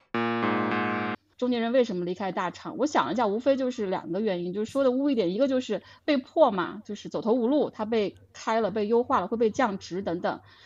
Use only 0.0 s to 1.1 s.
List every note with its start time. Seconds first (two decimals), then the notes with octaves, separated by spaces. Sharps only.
0.14 A#2
0.42 G#2
0.71 G#2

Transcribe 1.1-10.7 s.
中年人为什么离开大厂？我想了一下，无非就是两个原因，就是说的污一点，一个就是被迫嘛，就是走投无路，他被开了，被优化了，会被降职等等，